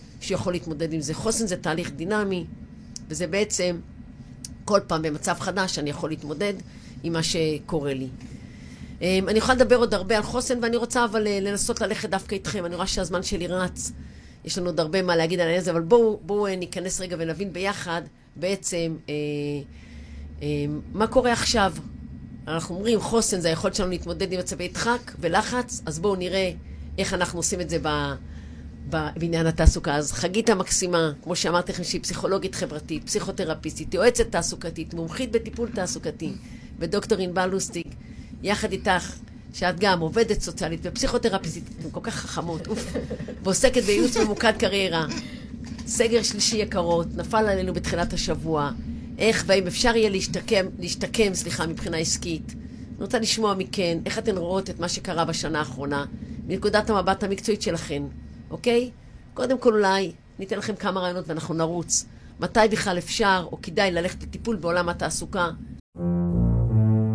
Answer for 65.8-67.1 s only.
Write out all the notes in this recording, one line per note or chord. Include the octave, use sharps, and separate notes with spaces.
F2
A#1
A2